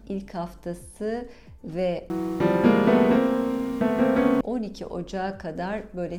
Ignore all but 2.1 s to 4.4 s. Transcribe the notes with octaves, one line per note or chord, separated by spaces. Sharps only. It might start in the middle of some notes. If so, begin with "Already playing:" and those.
Already playing: E3 F#3
F3 G3
G#3 A#3
A3 B3
A#3 C4
A3 B3
A#3 C4
B3 C#4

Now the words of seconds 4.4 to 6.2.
12 Ocağı kadar böyle